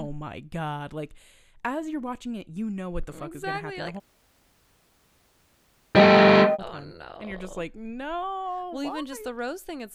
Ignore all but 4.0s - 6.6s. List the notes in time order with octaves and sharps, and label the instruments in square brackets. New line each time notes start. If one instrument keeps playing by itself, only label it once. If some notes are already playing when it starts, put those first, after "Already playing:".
[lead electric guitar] G3 A3 [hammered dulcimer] D#5 G5